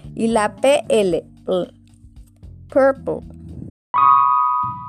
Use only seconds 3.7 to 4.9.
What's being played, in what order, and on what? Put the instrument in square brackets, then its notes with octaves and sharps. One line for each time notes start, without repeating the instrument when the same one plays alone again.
[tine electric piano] B5 C#6 D#6